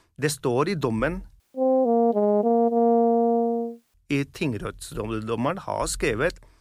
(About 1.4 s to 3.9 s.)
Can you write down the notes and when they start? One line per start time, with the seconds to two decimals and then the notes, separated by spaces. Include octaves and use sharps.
1.57 C4
1.86 A#3
2.14 G#3
2.43 A#3
2.71 A#3